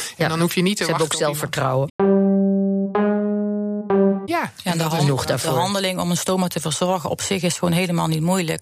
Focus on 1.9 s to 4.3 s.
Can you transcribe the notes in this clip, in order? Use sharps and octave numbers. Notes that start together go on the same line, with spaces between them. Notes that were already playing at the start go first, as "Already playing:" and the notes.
G3
G#3
G3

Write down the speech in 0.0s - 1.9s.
En dan hoef je niet te ze wachten. Hebben ook zelfvertrouwen.